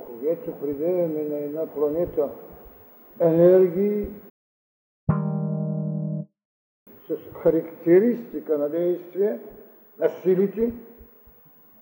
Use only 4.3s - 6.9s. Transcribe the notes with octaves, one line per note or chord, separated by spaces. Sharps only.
D#3 G3 G#3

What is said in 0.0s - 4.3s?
когато приделяме на една планета енергии